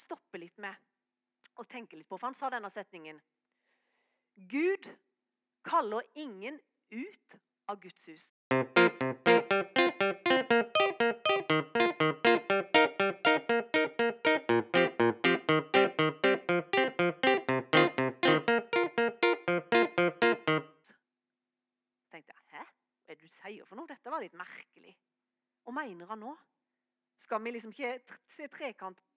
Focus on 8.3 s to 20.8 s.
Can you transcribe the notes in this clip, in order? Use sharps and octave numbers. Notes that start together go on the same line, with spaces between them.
C3
F3 A#3 F4 A#4
C3
F3 A#3 F4 A#4
G3
C4 F4
G3
C4 F4
A#3
G4 D#5
A#3
G4 D#5
D#3
A#3 F4
D#3
A#3 F4
G3
D#4 A#4 F5
G3
D#4 A#4 F5
A#3
D#4 A#4
A#3
D#4 A#4
A#2
F3 C4 G4
A#2
F3 C4 G4
D#3
G3 C4 G4
D#3
G3 C4 G4
F3
C4 G4
F3
C4 G4
C3
D#3 C4 F4
C3
D#3 C4 F4
A#3
F4 A#4
A#3
F4 A#4
F3
A#3 F4
F3
A#3 F4
D#3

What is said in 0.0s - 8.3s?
stoppe litt med og tenke litt på. For han sa denne setningen. Gud kaller ingen ut av Guds hus.